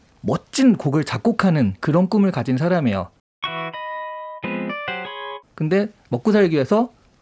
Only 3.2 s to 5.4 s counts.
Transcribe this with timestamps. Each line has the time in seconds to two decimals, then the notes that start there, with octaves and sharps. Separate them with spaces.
3.44 E3 E4 F#4 C#6
3.74 D#5 B5
4.44 F3 G#3 B3 C4 B4
4.69 D5
4.88 F#3 G4 C5 F#5
5.05 G#4 C#5 B5 C6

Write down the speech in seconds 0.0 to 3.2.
멋진 곡을 작곡하는 그런 꿈을 가진 사람이에요.